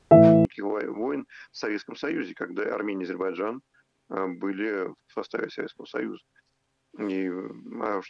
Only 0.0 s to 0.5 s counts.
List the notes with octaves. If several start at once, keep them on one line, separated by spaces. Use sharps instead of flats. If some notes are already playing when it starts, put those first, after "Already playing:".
A2 E3 E5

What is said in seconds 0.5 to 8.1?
никаких войн в Советском Союзе, когда Армения и Азербайджан э, были в составе Советского Союза. И, а уж